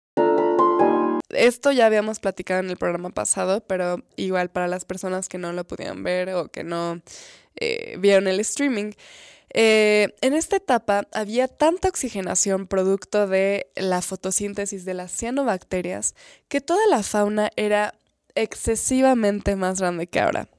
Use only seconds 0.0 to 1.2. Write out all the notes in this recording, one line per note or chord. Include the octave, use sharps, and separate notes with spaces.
A3 D4 F4 A#5
B5
C6
G3 A#3 D#4 G#5